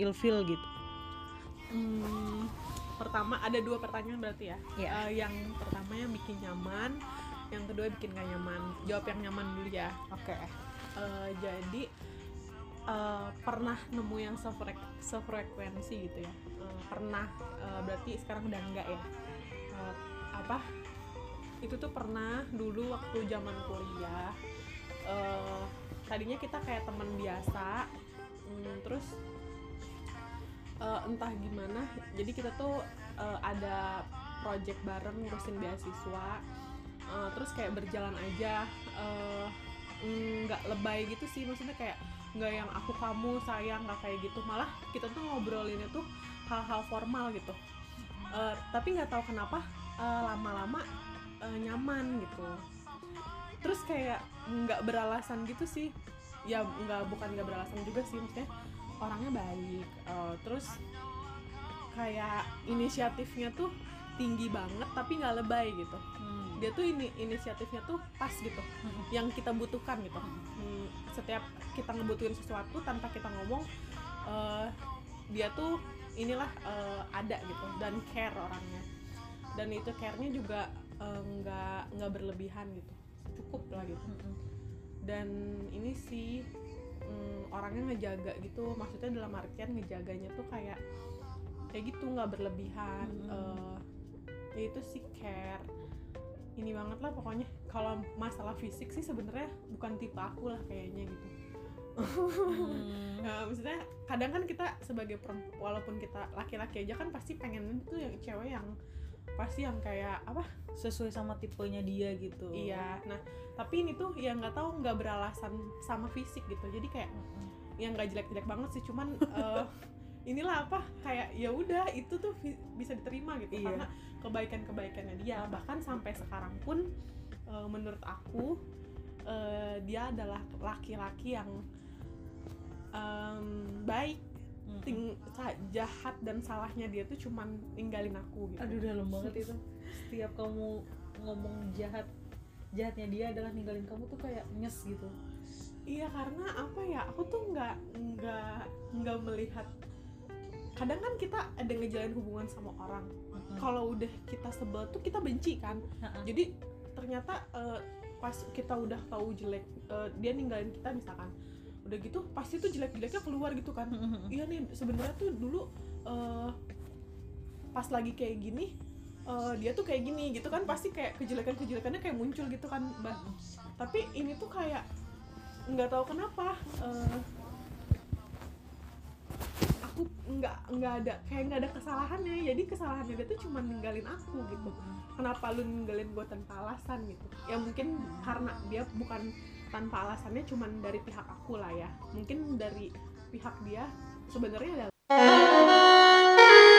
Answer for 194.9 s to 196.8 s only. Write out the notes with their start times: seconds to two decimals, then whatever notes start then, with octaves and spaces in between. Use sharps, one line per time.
195.10 C#4
195.17 B3
195.29 F#4
195.35 F4
195.50 D#4
195.67 F#4
196.37 A#4
196.49 G#4